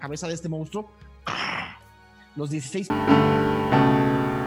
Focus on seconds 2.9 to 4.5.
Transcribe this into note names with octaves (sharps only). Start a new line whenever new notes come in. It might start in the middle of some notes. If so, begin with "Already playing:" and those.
Already playing: G2 D3 A3
G2 D3 A3
C#2 B2 A3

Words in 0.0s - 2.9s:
cabeza de este monstruo. Los 16